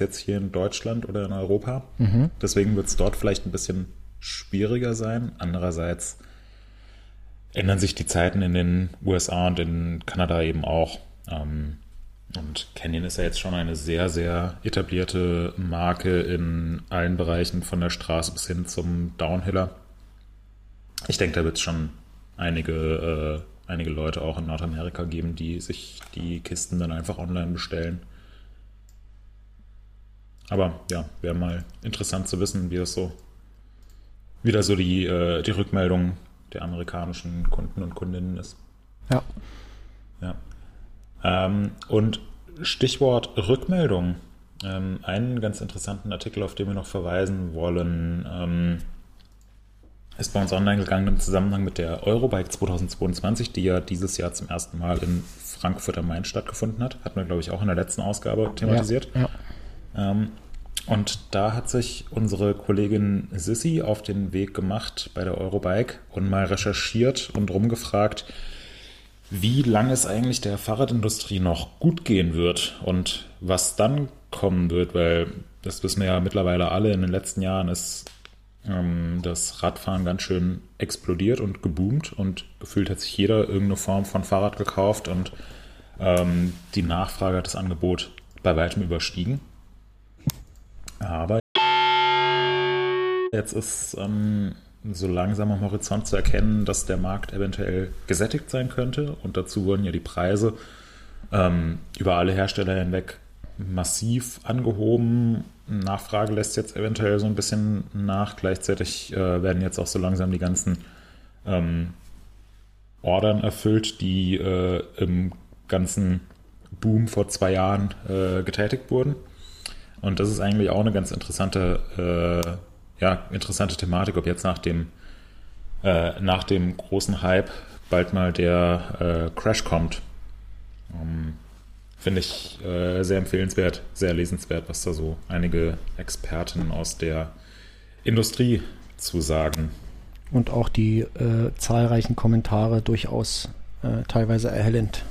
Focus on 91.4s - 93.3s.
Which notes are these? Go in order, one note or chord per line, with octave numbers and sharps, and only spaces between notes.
F#4 A5